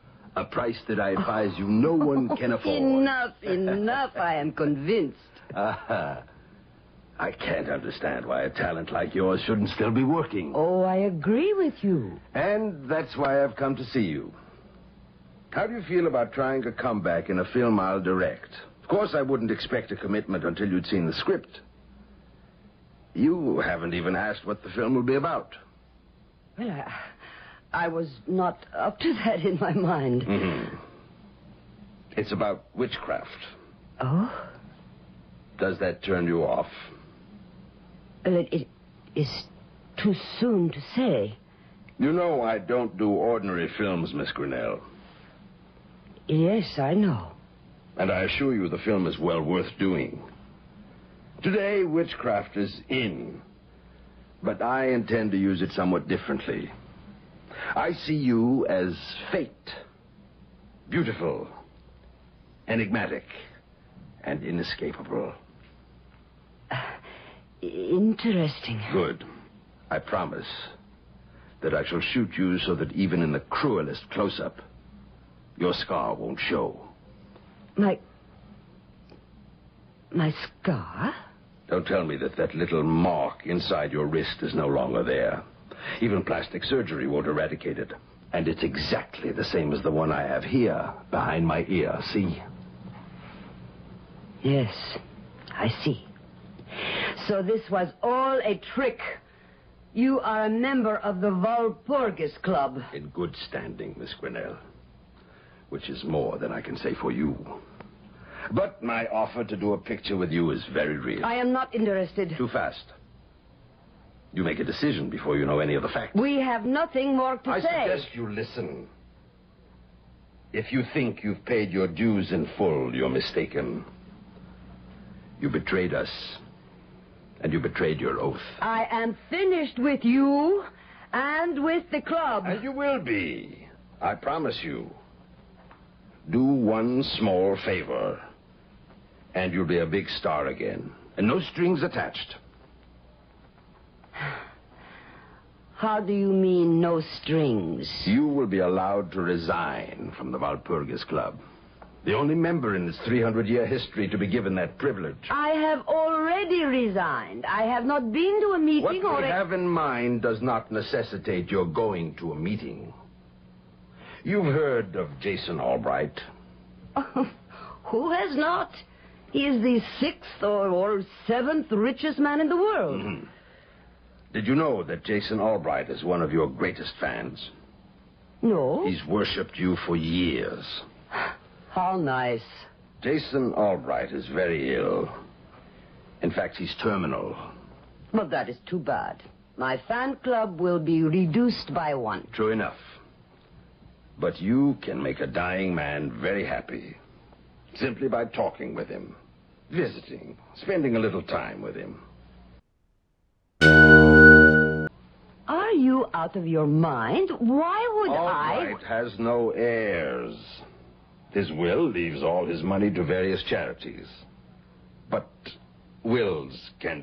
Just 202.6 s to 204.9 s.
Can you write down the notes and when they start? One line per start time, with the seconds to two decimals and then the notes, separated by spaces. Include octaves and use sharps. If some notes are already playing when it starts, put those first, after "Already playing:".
203.61 D#2 F#6